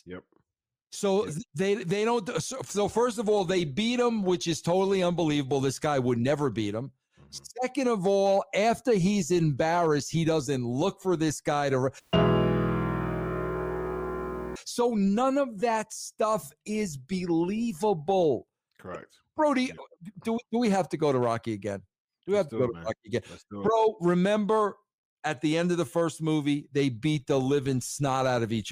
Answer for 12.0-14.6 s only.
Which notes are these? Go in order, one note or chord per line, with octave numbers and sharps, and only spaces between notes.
B1 E3 G#3 E5 F7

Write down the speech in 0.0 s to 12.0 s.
Yep. So yep. they they don't. So, so, first of all, they beat him, which is totally unbelievable. This guy would never beat him. Mm-hmm. Second of all, after he's embarrassed, he doesn't look for this guy to.